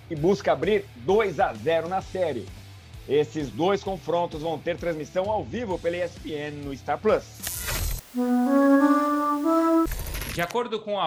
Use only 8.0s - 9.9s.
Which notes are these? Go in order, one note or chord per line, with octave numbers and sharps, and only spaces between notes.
B3
C#4
D4
E4